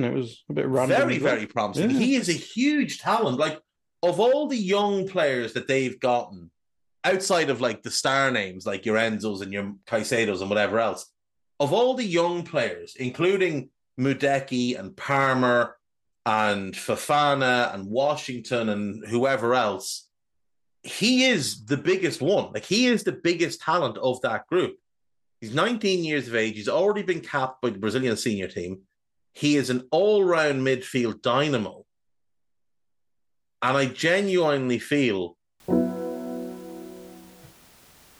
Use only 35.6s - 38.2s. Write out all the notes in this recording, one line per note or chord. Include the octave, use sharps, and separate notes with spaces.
F#3 B3 E4